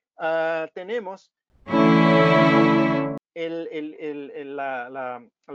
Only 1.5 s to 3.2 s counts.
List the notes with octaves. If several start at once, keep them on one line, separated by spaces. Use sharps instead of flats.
D3 E3 A3 C#4 E4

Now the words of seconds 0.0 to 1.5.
uh, tenemos